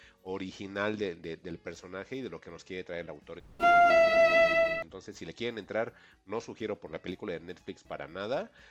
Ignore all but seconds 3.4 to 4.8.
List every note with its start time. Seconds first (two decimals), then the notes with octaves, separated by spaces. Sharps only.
3.62 F5
3.90 E5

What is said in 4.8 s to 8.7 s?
Entonces, si le quieren entrar, no sugiero por la película de Netflix para nada.